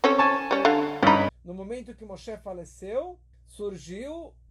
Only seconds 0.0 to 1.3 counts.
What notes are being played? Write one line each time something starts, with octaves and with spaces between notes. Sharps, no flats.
C4 C#4 A4
G#5 A5 C#6
G3 C#4
D3 F5
G2 C#4 D#4 B5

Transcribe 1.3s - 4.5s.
No momento que Moshe faleceu, surgiu